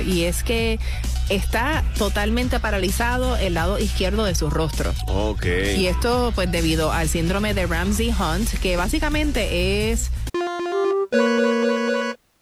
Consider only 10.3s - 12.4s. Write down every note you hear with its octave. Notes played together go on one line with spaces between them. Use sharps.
F4
G4
A#3 B4 C#5 F#6